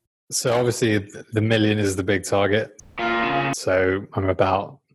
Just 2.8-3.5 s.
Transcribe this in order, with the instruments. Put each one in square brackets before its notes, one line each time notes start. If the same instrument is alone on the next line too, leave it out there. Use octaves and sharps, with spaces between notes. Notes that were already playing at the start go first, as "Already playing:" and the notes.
[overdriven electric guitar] A#2 [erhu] F4
[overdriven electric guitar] C#3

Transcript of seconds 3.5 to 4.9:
So I'm about